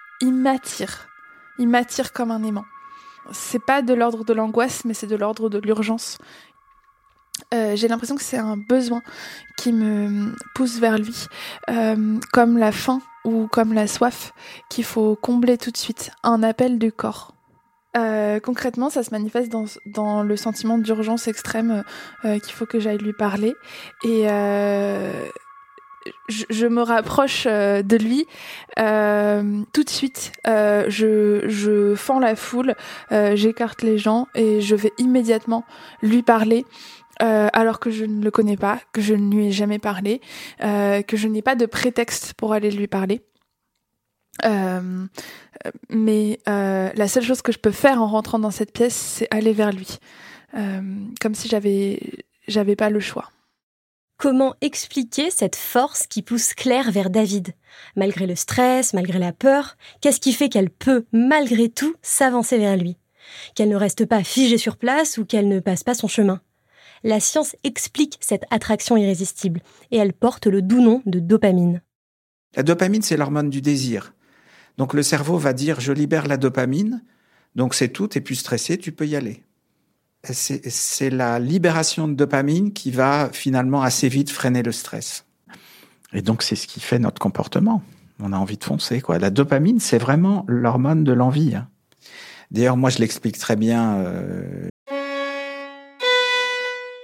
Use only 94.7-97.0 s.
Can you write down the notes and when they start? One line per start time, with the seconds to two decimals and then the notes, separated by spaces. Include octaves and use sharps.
94.90 C#4
96.01 B4